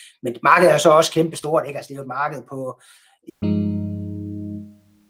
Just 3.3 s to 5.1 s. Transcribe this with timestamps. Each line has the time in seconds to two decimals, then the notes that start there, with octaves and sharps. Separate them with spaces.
3.42 G2 F3 G#3 D#4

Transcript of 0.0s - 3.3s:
Men markedet er så også kæmpestort, ikke? Altså, det er jo et marked på